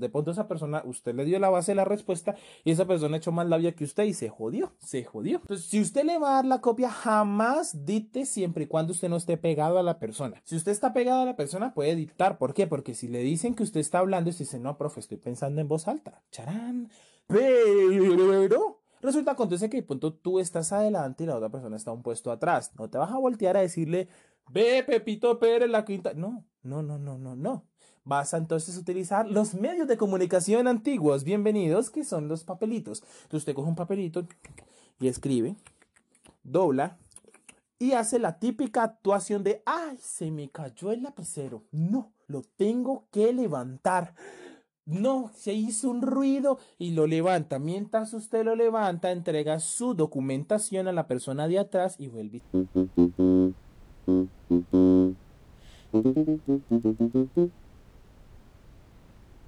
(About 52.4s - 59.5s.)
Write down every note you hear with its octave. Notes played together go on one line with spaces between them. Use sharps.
F#2
F#2
F2
F#2
F#2
F2
F#2
A2
C3
D#3
D#3
C#3
A#2
A2
A#2
C3
F3